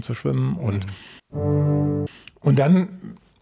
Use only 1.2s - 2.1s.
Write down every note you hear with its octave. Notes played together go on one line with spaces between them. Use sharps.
G2 D3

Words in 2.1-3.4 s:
und dann